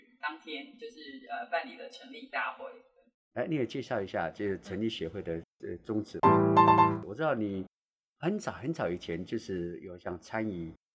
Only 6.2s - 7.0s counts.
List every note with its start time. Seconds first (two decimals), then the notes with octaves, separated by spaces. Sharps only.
6.23 A2 E3 G3 A5 C6
6.57 A5 C6
6.68 A5 C6
6.78 A5 C6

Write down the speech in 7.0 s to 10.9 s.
我知道你很早很早以前就是有想参与，